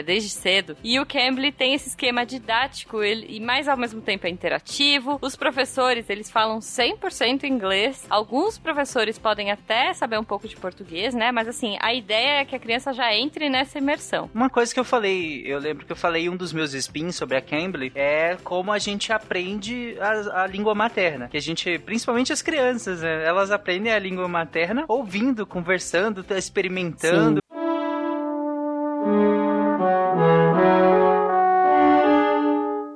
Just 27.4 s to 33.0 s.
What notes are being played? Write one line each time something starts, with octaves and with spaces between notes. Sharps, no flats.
D4 E4
G#3
F#3 F#4
E3 G#4
F#3 E4
G#4
F#4
D4
G#4
G#4